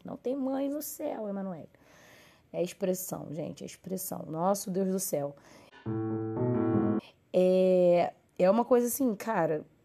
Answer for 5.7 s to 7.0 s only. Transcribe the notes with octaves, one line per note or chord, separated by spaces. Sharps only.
A2
A2
B2
A2
G#2